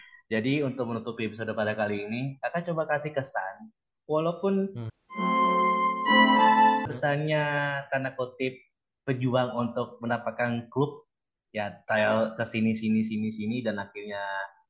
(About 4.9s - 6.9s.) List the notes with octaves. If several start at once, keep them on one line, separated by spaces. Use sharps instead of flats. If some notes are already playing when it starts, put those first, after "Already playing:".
F#3 A3 C4 C6
D3 A3 C4 B5
A5